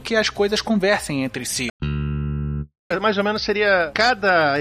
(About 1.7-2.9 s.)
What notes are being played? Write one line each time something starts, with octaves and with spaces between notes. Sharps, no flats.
D2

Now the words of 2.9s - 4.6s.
É, Mais ou menos seria cada